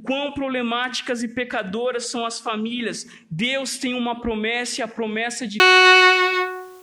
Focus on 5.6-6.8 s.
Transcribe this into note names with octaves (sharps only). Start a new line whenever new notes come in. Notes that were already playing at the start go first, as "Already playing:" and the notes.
Already playing: F#4